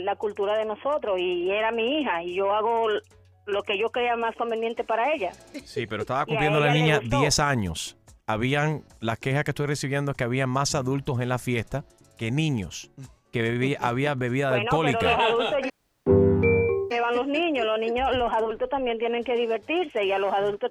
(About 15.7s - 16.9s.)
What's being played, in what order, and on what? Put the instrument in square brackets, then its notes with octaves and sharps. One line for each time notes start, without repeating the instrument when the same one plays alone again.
[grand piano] E2 G2 [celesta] G4 B4
[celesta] A#4 D7
G4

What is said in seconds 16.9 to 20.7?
llevan los niños, los niños, los adultos también tienen que divertirse y a los adultos